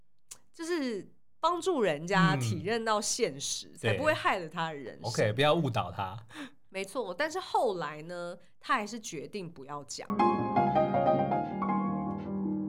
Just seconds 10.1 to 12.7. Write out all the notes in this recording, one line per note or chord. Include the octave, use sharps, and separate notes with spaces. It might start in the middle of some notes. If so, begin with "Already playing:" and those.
Already playing: C2 G#3 C#6
A#2 G#5 C6
C2
C#2 F5 G#5
G#5
G3 D#5 G5
C#3 C#5 F5
D#5 G5
C#2
D#5 G5
D#2 F5 G#5
G3
C#6
D#3 G#5 C6
D#2
G2
G3
D#3